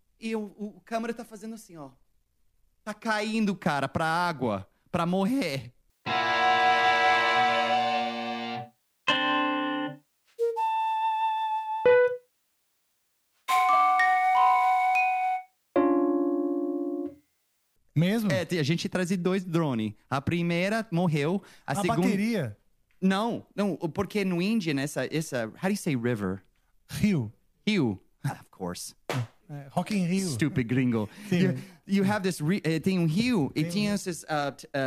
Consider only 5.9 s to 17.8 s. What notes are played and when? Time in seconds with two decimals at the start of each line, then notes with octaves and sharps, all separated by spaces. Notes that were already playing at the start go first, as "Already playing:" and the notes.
6.08 A#2 A#3 E4 D5 F#5
9.08 D3 C4 D4 C5
10.39 A#4
10.56 A5
11.86 B4
13.49 F#5 C6
13.69 E5 D6
13.99 A#6
14.35 B5 C6
14.95 D#7
15.76 C#4 D4 F4 C#5